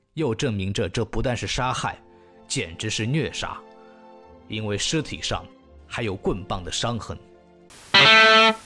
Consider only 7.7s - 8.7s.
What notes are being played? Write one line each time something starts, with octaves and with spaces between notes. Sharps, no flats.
G3
C#3
A3